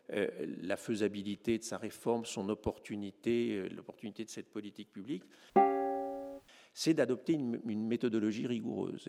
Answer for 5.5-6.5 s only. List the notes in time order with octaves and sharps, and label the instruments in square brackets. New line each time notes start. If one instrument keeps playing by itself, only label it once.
[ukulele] C#4 G4 C#5 F5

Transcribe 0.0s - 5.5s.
euh, la faisabilité de sa réforme, son opportunité, euh, l'opportunité de cette politique publique,